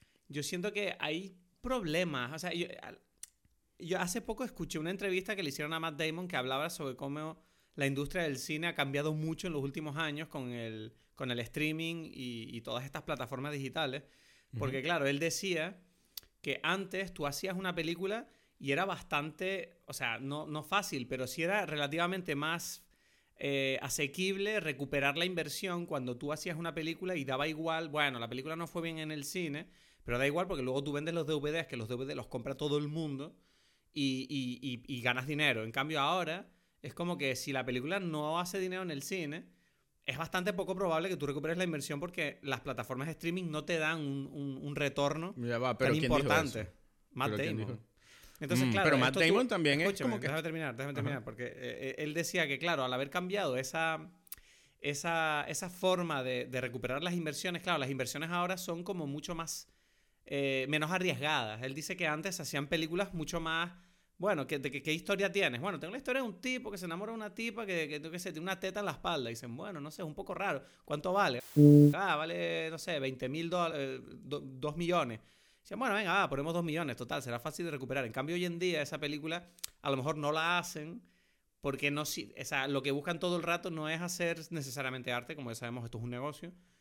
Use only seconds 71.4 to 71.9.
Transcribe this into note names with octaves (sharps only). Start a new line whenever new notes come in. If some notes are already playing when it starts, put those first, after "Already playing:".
D3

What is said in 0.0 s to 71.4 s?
yo siento que hay problemas. O sea, yo, yo hace poco escuché una entrevista que le hicieron a Matt Damon que hablaba sobre cómo la industria del cine ha cambiado mucho en los últimos años con el, con el streaming y, todas estas plataformas digitales. Porque claro, él decía que antes tú hacías una película y era bastante, o sea, no, no fácil, pero sí era relativamente más eh, asequible recuperar la inversión cuando tú hacías una película y daba igual, bueno, la película no fue bien en el cine, pero da igual porque luego tú vendes los DVDs, que los DVDs los compra todo el mundo y, y ganas dinero. En cambio ahora es como que si la película no hace dinero en el cine, es bastante poco probable que tú recuperes la inversión porque las plataformas de streaming no te dan un, retorno tan importante. Matt Damon. Entonces, mm, claro, pero Matt Damon también es como que... Déjame terminar, déjame terminar, porque eh, eh, él decía que, claro, al haber cambiado esa, esa, esa forma de, recuperar las inversiones, claro, las inversiones ahora son como mucho más... Eh, menos arriesgadas. Él dice que antes hacían películas mucho más bueno, ¿qué, historia tienes? Bueno, tengo la historia de un tipo que se enamora de una tipa que, que, que tiene una teta en la espalda. Y dicen, bueno, no sé, es un poco raro. ¿Cuánto vale?